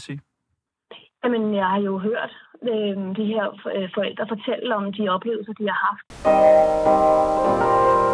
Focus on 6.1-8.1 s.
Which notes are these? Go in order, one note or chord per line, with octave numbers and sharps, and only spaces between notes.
D#3 G3 C4 D#5
D#3 G3 C4
C5
A#2 G3 C4 D5
A#4 C5
C5